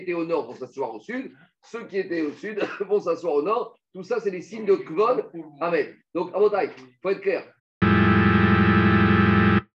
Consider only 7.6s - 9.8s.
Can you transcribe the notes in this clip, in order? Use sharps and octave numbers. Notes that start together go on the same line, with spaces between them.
F2 A2 G3 G#3 E4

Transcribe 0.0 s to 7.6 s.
étaient au nord vont s'asseoir au sud, ceux qui étaient au sud vont s'asseoir au nord. Tout ça, c'est des signes de Kvod. Amen. Donc, à il faut être clair.